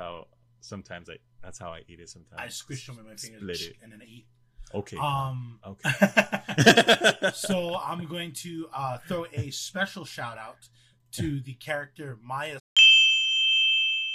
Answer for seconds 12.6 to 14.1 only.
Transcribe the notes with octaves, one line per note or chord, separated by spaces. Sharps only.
E7 G7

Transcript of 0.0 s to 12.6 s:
how sometimes I that's how I eat it. Sometimes I squish them in my fingers Split it. and then I eat. Okay. Um, okay. so I'm going to uh, throw a special shout out to the character Maya